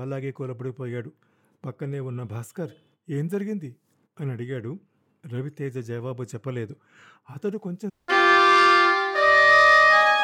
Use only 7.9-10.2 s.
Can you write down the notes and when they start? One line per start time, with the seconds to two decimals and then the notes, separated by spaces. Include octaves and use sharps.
8.10 F4 G4
9.16 D5 D#5
9.91 G#5